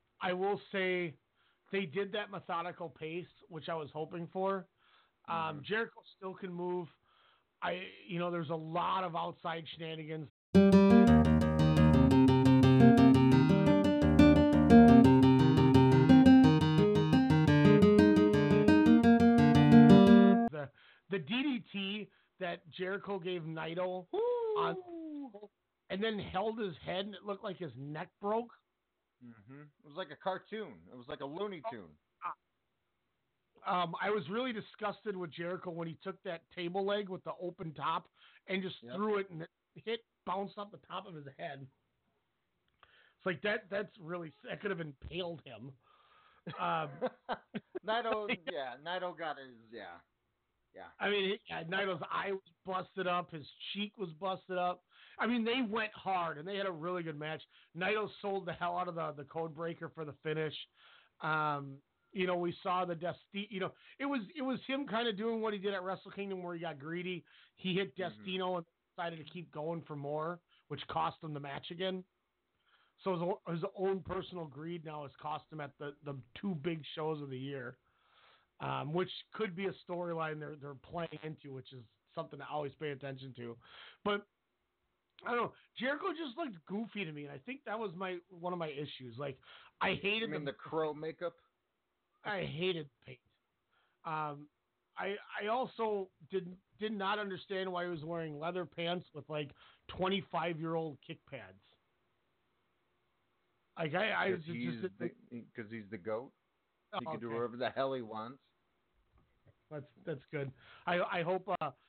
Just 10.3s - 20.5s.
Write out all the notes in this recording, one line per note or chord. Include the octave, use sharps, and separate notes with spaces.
G3
G3
A#3
D#2
D#2
D#2
D#3
D#2
C3
C3
C3
C3
C3
A#3
C3
C3
D#3
G3
D4
D4
D#2
D4
D4
D#2
A#3
C3
C3
C3
D#3
C3
C3
D#3
C4
C4
D#3
D#3
G#3
D#3
C4
D#3
D3
G#3
G#3
D#4
G#3
D3
G#3
D#4
A#3
A#3
A#3
D3
D3
A#3
G3
A#3